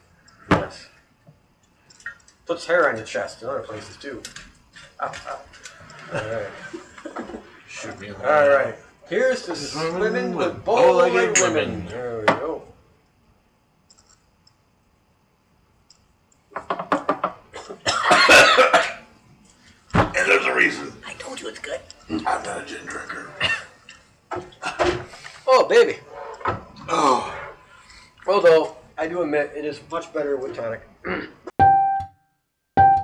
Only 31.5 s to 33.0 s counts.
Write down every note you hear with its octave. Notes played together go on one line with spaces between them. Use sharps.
G5
G5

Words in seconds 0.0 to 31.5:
Yes. Puts hair on your chest in other places too. All right. Shoot me in the All right. Here's to swimming with bow-legged women. There we go. And there's a reason. I told you it's good. I'm not a gin drinker. Oh, baby. Oh, Although I do admit it is much better with tonic.